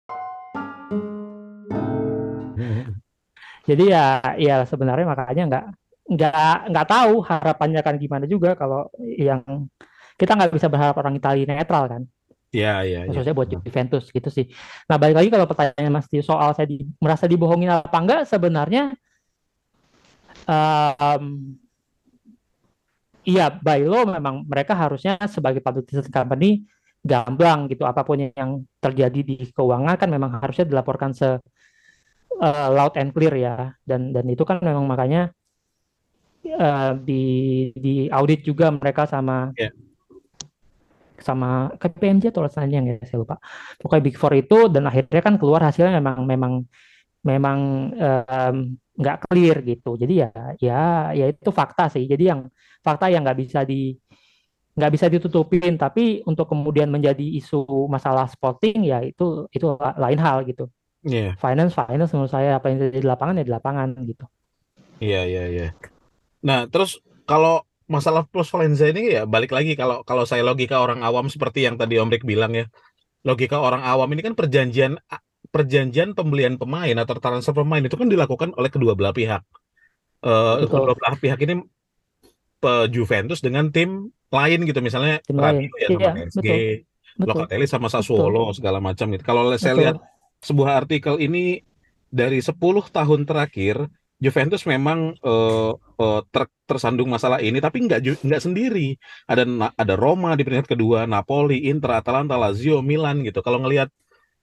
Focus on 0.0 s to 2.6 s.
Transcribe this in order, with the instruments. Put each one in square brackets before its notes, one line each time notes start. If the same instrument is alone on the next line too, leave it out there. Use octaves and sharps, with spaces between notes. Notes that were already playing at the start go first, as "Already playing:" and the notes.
[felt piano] F#5 C6
[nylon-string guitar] C#4 [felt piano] A5 D6 F6
[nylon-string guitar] G#3
[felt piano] C#2 A2 C3 [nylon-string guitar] D#4 A4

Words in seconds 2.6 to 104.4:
Jadi ya ya sebenarnya makanya nggak nggak nggak tahu harapannya akan gimana juga kalau yang kita nggak bisa berharap orang Italia netral kan. Ya, ya, ya. khususnya buat Juventus gitu sih. Nah balik lagi kalau pertanyaan Mas Tio soal saya di- merasa dibohongin apa enggak sebenarnya um, iya by law memang mereka harusnya sebagai public listed company gamblang gitu. Apa pun yang terjadi di keuangan kan memang harusnya dilaporkan se uh, loud and clear ya. Dan dan itu kan memang makanya uh, di di audit juga mereka sama Ya. sama KPMG atau lainnya ya saya lupa. Pokoknya Big Four itu dan akhirnya kan keluar hasilnya memang memang memang em, nggak clear gitu. Jadi ya ya ya itu fakta sih. Jadi yang fakta yang nggak bisa di nggak bisa ditutupin. Tapi untuk kemudian menjadi isu masalah sporting ya itu itu la- lain hal gitu. Iya, finance finance menurut saya apa yang terjadi di lapangan ya di lapangan gitu. Iya, iya, iya. Nah, terus kalau masalah plus Valenza ini ya balik lagi. Kalau kalau saya logika orang awam seperti yang tadi Om Rik bilang ya. Logika orang awam ini kan perjanjian perjanjian pembelian pemain atau transfer pemain itu kan dilakukan oleh kedua belah pihak. Eh, Betul. kedua belah pihak ini pe- Juventus dengan tim lain gitu misalnya Tim lain. Ya Iya, sama PSG, betul Locatelli sama Sassuolo segala macam gitu. Kalau saya Betul. lihat sebuah artikel ini dari 10 tahun terakhir Juventus memang eh, eh, ter- tersandung masalah ini tapi nggak nggak sendiri. Ada ada Roma di peringkat kedua, Napoli, Inter, Atalanta, Lazio, Milan gitu. Kalau ngelihat